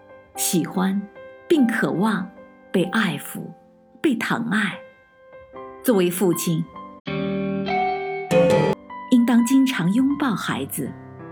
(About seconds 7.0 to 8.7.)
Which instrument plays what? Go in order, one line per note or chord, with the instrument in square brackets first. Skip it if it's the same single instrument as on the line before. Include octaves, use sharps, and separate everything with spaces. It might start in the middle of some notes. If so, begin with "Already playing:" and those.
[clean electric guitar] D#2 G3 C#4
G4 E5 F#5
[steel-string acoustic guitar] D2 [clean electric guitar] F3 C#4
[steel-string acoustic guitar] D#2 G4 [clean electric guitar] D#3 G3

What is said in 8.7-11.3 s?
应当经常拥抱孩子，